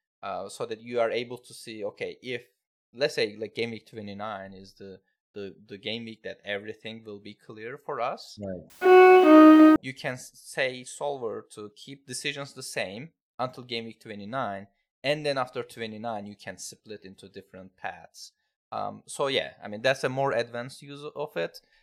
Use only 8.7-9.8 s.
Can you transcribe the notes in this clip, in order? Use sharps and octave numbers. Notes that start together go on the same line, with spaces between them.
F#4
D#4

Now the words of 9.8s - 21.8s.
you can say solver to keep decisions the same until game week 29 and then after 29 you can split into different paths um, so yeah i mean that's a more advanced use of it